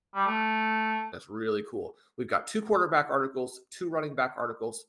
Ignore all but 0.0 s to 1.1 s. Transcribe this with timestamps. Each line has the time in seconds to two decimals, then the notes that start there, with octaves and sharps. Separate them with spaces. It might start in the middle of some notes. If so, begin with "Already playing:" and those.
0.15 G3
0.26 A3